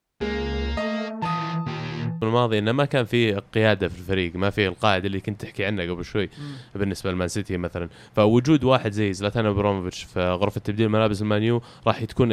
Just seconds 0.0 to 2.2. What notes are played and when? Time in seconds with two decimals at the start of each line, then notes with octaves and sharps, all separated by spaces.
0.21 C#2 G#3 A#3
0.77 A3 D#5
1.22 D#3 E3 F4 A5 D#6
1.66 D#2 A#2 G4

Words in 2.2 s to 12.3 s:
الماضي إنه ما كان في قيادة في الفريق ما في القائد اللي كنت تحكي عنه قبل شوي بالنسبة لمان سيتي مثلا. فوجود واحد زي زلاتان إبراهيموفيتش في غرفة تبديل ملابس المانيو راح تكون